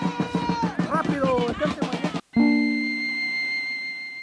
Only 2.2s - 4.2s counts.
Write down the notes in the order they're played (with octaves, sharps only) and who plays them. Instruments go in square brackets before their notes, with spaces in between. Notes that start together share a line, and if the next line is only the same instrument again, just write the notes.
[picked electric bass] A#3 D4 [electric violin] C7